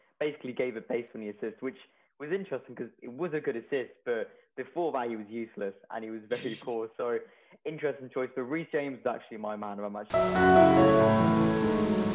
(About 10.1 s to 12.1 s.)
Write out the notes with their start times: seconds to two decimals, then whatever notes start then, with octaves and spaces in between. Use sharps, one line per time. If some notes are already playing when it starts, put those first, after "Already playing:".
10.13 F#3 E5
10.35 F#2 F#4
10.56 C#3 E4
10.77 A3 C#5
10.99 A2
11.20 E3
11.41 A3
11.62 G#2
11.84 F#3